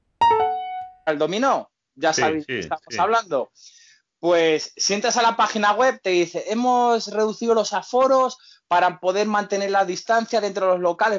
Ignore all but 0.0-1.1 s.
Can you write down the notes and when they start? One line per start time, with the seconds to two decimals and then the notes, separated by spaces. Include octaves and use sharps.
0.21 A#5
0.31 A4
0.40 F#5